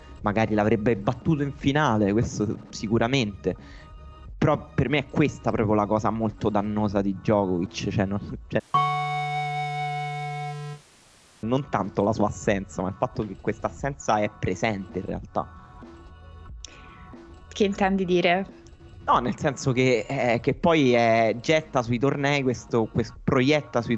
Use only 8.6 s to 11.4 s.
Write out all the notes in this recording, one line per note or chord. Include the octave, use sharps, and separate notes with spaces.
D3 F#5 C#6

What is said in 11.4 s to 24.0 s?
non tanto la sua assenza, ma il fatto che questa assenza è presente in realtà. Che intendi dire? No, nel senso che, eh, che poi eh, getta sui tornei, questo, questo, proietta sui